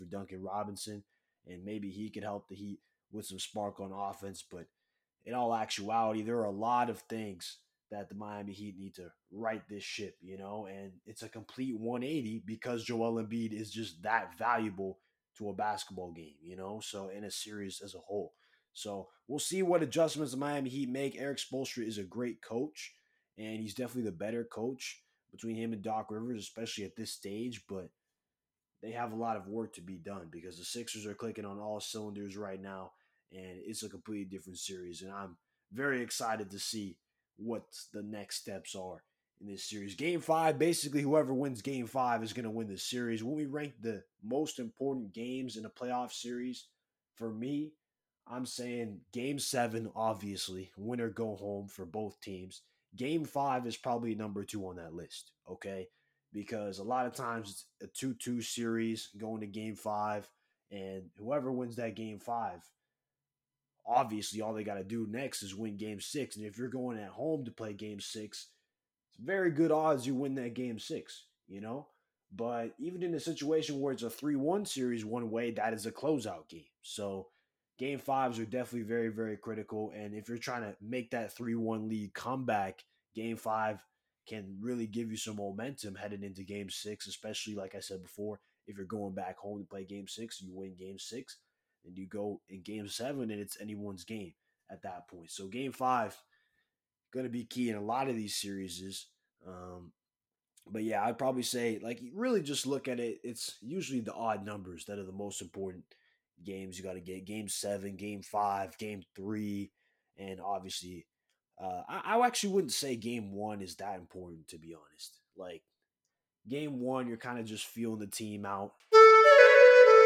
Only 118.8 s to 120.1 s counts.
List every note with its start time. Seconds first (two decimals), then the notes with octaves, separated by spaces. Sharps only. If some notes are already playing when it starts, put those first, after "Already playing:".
118.93 A4
119.24 D5
119.31 C#5
119.38 B4
119.47 C#5
119.55 B4
119.86 A4